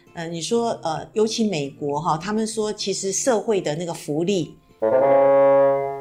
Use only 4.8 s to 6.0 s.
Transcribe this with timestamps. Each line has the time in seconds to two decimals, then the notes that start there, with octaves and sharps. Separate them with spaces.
4.82 A2
4.91 C3
5.01 C#3